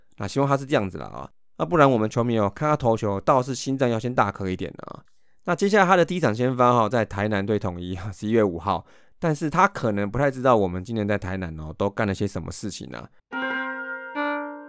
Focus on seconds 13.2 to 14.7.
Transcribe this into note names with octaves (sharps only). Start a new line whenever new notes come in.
C4 A#4
C5
A#4
D4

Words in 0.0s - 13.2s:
那希望他是这样子了啊。那不然我们球迷哦，看他投球倒是心脏要先大颗一点的啊。那接下来他的第一场先发哈，在台南队统一啊， 十一月五号。但是他可能不太知道我们今年在台南哦，都干了些什么事情呢？